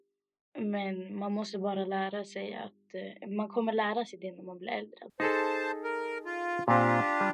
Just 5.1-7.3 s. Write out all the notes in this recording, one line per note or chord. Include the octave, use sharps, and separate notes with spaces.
D#4 G#4 A4 C5 A5
A#4
F4
A#2 C4 D4 F4 G4
G3